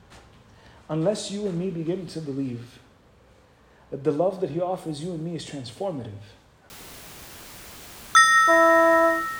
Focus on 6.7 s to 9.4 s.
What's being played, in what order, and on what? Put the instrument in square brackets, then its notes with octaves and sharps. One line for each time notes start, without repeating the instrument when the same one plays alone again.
[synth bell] E6 A#6
[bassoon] E4